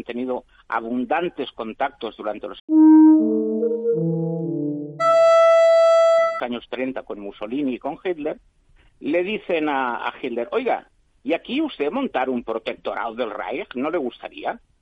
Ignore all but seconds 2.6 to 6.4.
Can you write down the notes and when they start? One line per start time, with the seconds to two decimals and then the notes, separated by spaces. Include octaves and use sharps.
2.70 D#4
3.20 A3
3.61 A#4
3.95 E3
4.42 D3
5.00 E5